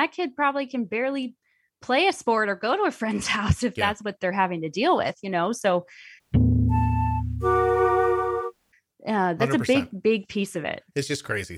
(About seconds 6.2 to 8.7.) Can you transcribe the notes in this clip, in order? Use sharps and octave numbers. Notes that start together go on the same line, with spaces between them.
D#2 A2 B3
A5
F#4 A#4 D6